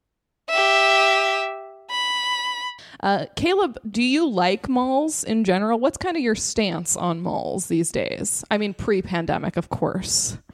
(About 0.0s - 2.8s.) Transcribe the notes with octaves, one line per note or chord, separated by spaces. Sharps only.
G4 E5
B5